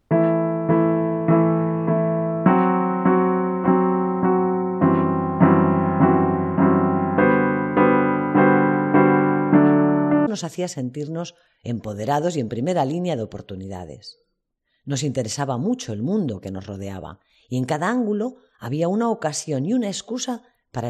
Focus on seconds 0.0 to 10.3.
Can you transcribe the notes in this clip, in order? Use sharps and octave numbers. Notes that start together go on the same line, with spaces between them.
E3 A3 E4
E3 A3 E4
E3 A3 E4
E3 A3 E4
F#3 C4 F#4
F#3 C4 F#4
F#3 C4 F#4
F#3 C4 F#4
F#2 E3 G3 C4 F#4
F#2 E3 G3 C4 F#4
F#2 E3 G3 C4 F#4
F#2 E3 G3 C4 F#4
D3 G3 B3 F#4 C5
D3 G3 B3 F#4 C5
D3 G3 B3 F#4 C5
D3 G3 B3 F#4 C5
D3 F#3 A3 D4
D4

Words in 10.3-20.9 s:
nos hacía sentirnos empoderados y en primera línea de oportunidades. Nos interesaba mucho el mundo que nos rodeaba, y en cada ángulo había una ocasión y una excusa para